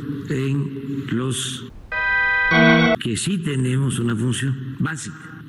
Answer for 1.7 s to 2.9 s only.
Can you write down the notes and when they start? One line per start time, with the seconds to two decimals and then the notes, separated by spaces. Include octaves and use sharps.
1.92 B4 D#5 G5
2.51 E3 A#3 E5 F#5 C#6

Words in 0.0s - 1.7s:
en los